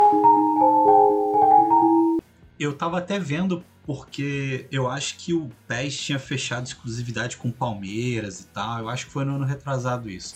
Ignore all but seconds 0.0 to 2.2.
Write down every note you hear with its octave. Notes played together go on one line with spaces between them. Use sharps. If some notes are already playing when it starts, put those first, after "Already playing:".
Already playing: G#4 G#5
D#4
A#5
D#4
G#5
C5 A5
G#4 G5
G#5
D#4
A4 G#5
G5
G#5
E4
A#5
E4